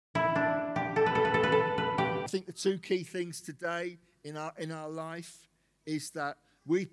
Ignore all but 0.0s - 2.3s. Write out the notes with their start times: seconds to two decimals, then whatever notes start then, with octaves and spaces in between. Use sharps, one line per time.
0.15 E4
0.36 D4
0.76 G4
0.96 A4
1.06 B4
1.15 A4
1.25 B4
1.34 A4
1.43 B4
1.52 A4
1.78 B4
1.98 G4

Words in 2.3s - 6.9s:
think the two key things today in our, in our life is that we've